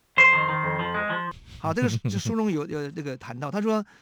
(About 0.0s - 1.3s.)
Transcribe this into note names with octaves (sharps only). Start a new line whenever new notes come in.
F2 C5
D#3
D#3
F2
F3
G#3
F3